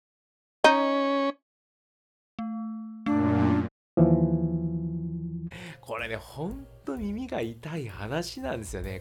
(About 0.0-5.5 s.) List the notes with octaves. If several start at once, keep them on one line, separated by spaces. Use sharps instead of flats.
C#4 D#4
A3
F#2 A#2 A3 D4
D#2 E3 F3